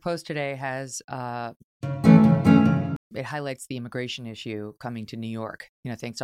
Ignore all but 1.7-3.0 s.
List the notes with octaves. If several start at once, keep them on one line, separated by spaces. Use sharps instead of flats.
C#3
E3 A3 C#4
C#3
E3 A3 C#4
C#3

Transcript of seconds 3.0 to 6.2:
it highlights the immigration issue coming to New York. You know, thanks to